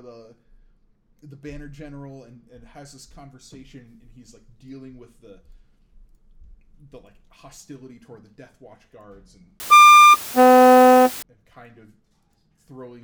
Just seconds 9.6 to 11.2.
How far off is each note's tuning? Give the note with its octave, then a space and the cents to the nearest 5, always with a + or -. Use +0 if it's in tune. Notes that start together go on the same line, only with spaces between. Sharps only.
D6 +30
B3 +45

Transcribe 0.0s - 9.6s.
the the banner general and, and has this conversation and he's like dealing with the the like hostility toward the Death Watch guards and,